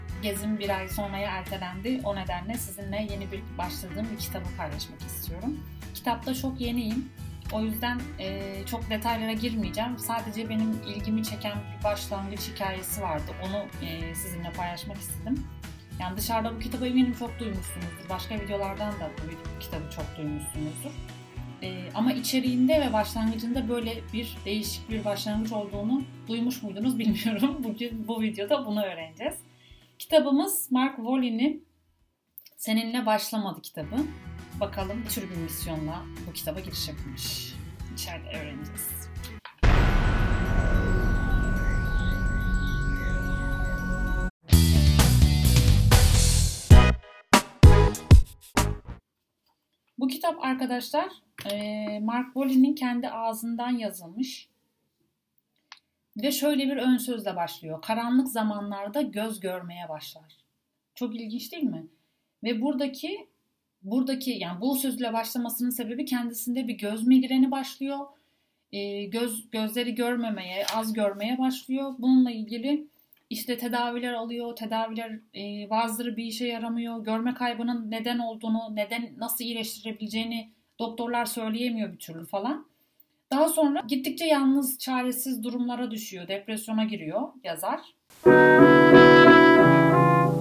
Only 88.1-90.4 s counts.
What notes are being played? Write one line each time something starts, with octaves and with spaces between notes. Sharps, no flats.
D3 F#3 B3 D#4
D3 F#3 B3 E4
D3 F#3 B3 E4
D3 F#3 B3 E4
C#3 E3 G3 E4
C#3 E3 G3 F4
G3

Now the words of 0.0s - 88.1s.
gezim bir ay sonraya ertelendi. O nedenle sizinle yeni bir başladığım bir kitabı paylaşmak istiyorum. Kitapta çok yeniyim. O yüzden e, çok detaylara girmeyeceğim. Sadece benim ilgimi çeken bir başlangıç hikayesi vardı. Onu e, sizinle paylaşmak istedim. Yani dışarıda bu kitabı eminim çok duymuşsunuzdur. Başka videolardan da bu kitabı çok duymuşsunuzdur. Ee, ama içeriğinde ve başlangıcında böyle bir değişik bir başlangıç olduğunu duymuş muydunuz bilmiyorum. Bugün bu videoda bunu öğreneceğiz. Kitabımız Mark Wallin'in Seninle Başlamadı kitabı. Bakalım ne tür bir misyonla bu kitaba giriş yapmış. İçeride öğreneceğiz. Kitap arkadaşlar Mark Wallin'in kendi ağzından yazılmış. Ve şöyle bir ön sözle başlıyor. Karanlık zamanlarda göz görmeye başlar. Çok ilginç değil mi? Ve buradaki buradaki yani bu sözle başlamasının sebebi kendisinde bir göz migreni başlıyor. göz gözleri görmemeye, az görmeye başlıyor. Bununla ilgili işte tedaviler alıyor, tedaviler e, bazıları bir işe yaramıyor. Görme kaybının neden olduğunu, neden nasıl iyileştirebileceğini doktorlar söyleyemiyor bir türlü falan. Daha sonra gittikçe yalnız, çaresiz durumlara düşüyor, depresyona giriyor yazar.